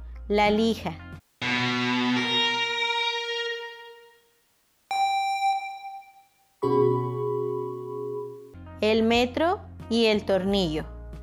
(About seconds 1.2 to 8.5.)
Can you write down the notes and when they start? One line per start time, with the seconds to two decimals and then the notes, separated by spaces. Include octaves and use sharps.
1.42 B2
2.17 A#4
4.91 G5
6.62 B2 C#4 F#4 G#4 B5 C#6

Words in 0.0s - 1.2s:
la lija,